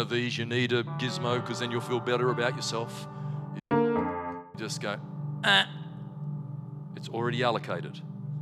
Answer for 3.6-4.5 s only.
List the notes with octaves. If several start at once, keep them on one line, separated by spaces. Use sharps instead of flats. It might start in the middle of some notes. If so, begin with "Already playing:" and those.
D3 A#3
F2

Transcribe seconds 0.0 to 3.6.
of these, you need a gizmo because then you'll feel better about yourself. You